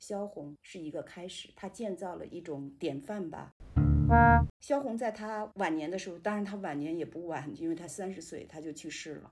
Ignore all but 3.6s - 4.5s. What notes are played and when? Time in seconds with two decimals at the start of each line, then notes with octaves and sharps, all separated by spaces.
3.76 D#1 D2 D3
4.10 A#3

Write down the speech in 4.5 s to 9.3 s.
萧红在他晚年的时候，当然他晚年也不晚，因为他三十岁他就去世了。